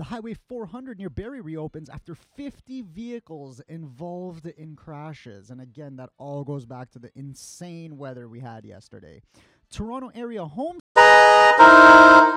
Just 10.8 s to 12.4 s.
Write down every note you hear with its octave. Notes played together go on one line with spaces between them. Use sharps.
G#4 B4 D#5 A#5
D#4 E4 A#4 C5